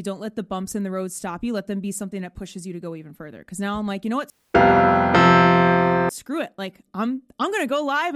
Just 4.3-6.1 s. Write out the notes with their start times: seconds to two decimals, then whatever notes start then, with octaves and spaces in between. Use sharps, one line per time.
4.54 F2 C3 G3 B3 F5
5.14 C3 F3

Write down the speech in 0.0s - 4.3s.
Don't let the bumps in the road stop you. Let them be something that pushes you to go even further. Cause now I'm like, you know what?